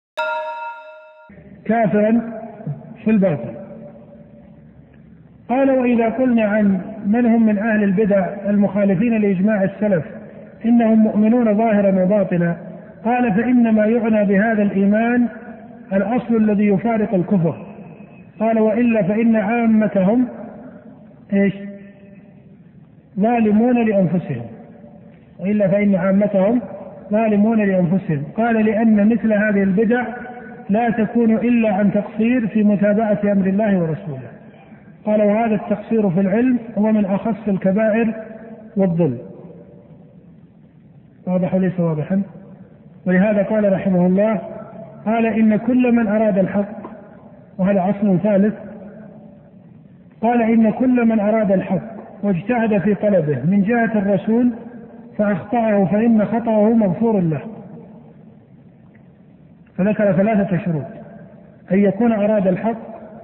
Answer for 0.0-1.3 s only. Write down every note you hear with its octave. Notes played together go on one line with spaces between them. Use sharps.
D#5 A#5 F6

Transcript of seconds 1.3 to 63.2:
كافرا في الباطن. قال وإذا قلنا عن من هم من أهل البدع المخالفين لإجماع السلف إنهم مؤمنون ظاهرا وباطنا قال فإنما يعنى بهذا الإيمان الأصل الذي يفارق الكفر قال وإلا فإن عامتهم إيش؟ ظالمون لأنفسهم وإلا فإن عامتهم ظالمون لأنفسهم قال لأن مثل هذه البدع لا تكون إلا عن تقصير في متابعة أمر الله ورسوله. قال وهذا التقصير في العلم هو من أخص الكبائر والظلم واضح وليس واضحا؟ ولهذا قال رحمه الله قال إن كل من أراد الحق وهذا اصل ثالث قال إن كل من أراد الحق واجتهد في طلبه من جهة الرسول فأخطأه فإن خطأه مغفور له. فذكر ثلاثة شروط. أن يكون أراد الحق